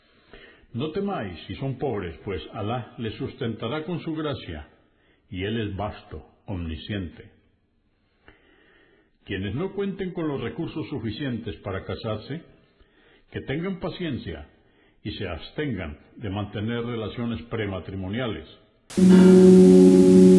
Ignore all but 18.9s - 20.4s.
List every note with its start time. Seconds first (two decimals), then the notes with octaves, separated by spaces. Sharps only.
18.97 F#3
19.12 F#3
19.28 F#3
19.43 F#3
19.57 C#4
19.72 C#4
19.87 F#3
20.02 F#3
20.17 F#3